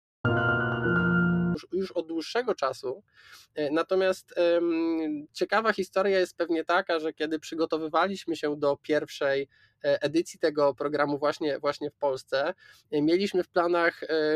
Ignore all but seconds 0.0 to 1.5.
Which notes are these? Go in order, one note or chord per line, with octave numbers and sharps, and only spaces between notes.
B2 A#3 F4 F6
F#6
F6
F#6
F6
F2 F3 A#3 F4 F#6
F6